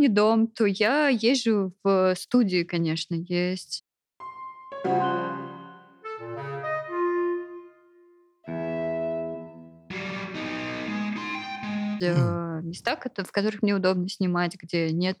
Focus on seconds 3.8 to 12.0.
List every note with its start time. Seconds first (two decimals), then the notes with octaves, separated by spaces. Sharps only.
4.20 C6
4.72 C#5
4.84 C#3 F3 G3 C5 F#5
5.00 C6 F#6 G7
6.04 A4
6.19 A#2
6.36 C#3
6.64 D#5
6.89 F4
8.48 E2 E5
9.91 F#3 G3
10.35 B3 D#4
10.88 G#3
11.16 D#4 C6
11.35 G5
11.63 G#3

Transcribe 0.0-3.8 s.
не дом, то я езжу в студии, конечно. Есть